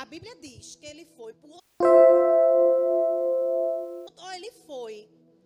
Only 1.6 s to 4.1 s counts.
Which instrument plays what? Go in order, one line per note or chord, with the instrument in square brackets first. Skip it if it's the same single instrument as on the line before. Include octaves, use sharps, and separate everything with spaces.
[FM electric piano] F4 C5 E5